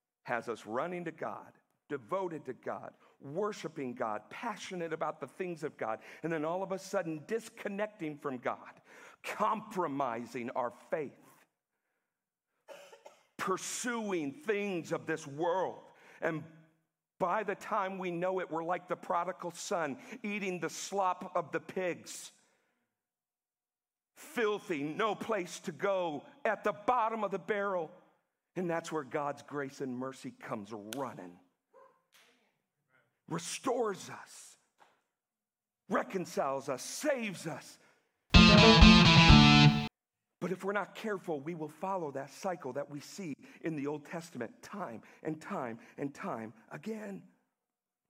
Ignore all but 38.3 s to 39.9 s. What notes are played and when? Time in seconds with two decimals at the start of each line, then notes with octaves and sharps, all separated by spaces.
38.35 F3 A3
38.49 G#3
38.58 E3 A3
38.82 F3 A3
39.06 E3
39.18 E3
39.29 D3 A3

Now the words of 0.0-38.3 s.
has us running to God devoted to God, worshiping God, passionate about the things of God, and then all of a sudden disconnecting from God, compromising our faith, pursuing things of this world. And by the time we know it, we're like the prodigal son, eating the slop of the pigs. Filthy, no place to go, at the bottom of the barrel. And that's where God's grace and mercy comes running restores us, reconciles us, saves us.